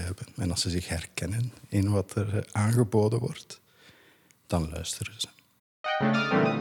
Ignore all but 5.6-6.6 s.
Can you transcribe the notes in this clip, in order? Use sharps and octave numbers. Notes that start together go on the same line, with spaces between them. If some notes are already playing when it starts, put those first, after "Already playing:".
D#5 F#5 G5
C#3 A3 D4
D6 D#6 F6 A6
A#2 D3 E3 G3 A3 C4
D#6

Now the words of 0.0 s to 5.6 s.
hebben. En als ze zich herkennen in wat er eh, aangeboden wordt, dan luisteren ze.